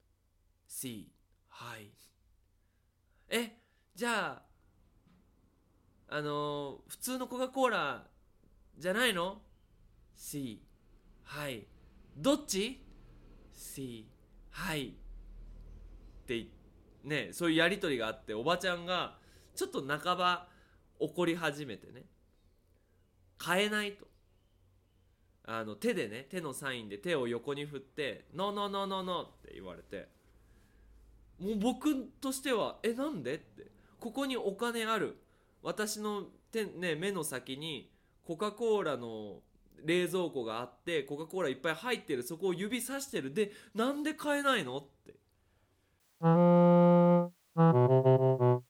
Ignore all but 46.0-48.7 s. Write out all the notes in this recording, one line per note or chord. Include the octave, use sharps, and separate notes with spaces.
E3
F3
E3
B2
C3
C3
C3
B2